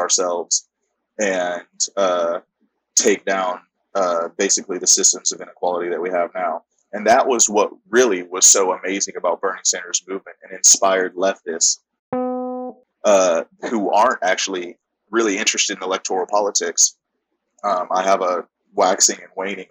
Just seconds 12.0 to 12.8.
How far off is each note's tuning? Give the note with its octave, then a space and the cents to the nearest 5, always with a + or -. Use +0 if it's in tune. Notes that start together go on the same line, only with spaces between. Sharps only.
B3 +35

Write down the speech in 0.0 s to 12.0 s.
ourselves and uh, take down uh, basically the systems of inequality that we have now. And that was what really was so amazing about Bernie Sanders' movement and inspired leftists